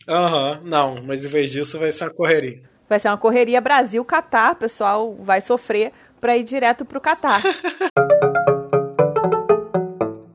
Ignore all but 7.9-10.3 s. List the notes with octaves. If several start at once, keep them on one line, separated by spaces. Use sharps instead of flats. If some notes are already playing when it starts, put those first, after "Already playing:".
C#3 F5
D5
C#3 F#5
F5
C#3 C#5
C#3
D3 B4
A4
F#3
A4
A3 G#4
F#3
A2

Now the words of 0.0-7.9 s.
Aham, uhum, não, mas em vez disso vai ser uma correria. Vai ser uma correria Brasil-Catar, pessoal vai sofrer para ir direto para o Catar.